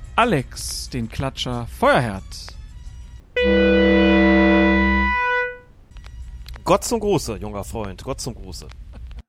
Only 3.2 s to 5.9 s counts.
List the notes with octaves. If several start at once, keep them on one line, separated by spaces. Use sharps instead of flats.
C2 B4